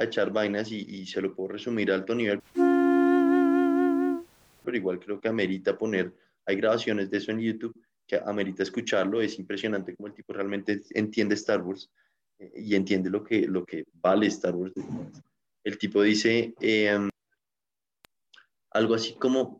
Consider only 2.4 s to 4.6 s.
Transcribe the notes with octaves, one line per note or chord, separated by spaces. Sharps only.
C#4 F4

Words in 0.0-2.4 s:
echar vainas y, y, se lo puedo resumir a alto nivel,